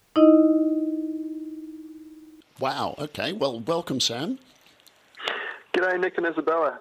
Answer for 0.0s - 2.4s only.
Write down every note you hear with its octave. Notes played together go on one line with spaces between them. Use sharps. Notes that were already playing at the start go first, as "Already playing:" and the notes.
D#4 E4 D#5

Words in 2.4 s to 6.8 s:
Wow, okay, well, welcome, Sam. G'day, Nick and Isabella.